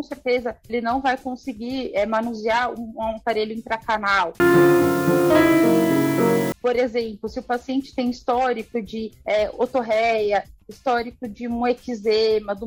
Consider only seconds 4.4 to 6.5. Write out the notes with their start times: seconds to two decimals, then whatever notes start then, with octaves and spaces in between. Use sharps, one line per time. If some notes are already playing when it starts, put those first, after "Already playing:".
Already playing: F#2 D3 F4
4.53 D3 F3
4.80 F#2
5.07 D3 F3
5.30 D#4
5.35 C#3 E4
5.63 F#3 A#3
5.90 C#3
6.18 F#3 A#3